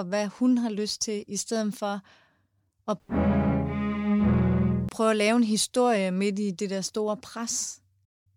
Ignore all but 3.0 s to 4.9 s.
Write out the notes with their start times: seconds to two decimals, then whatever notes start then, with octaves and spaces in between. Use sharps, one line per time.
3.10 E2 C#3 E3 G3 G#3 C#4
3.66 G#3
4.21 E2 B2 F#3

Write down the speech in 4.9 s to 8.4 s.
prøve at lave en historie midt i det der store pres.